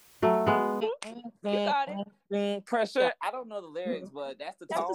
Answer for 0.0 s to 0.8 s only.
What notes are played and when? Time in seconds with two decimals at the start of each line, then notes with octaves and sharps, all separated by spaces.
0.22 F#3 A3
0.47 G#3 B3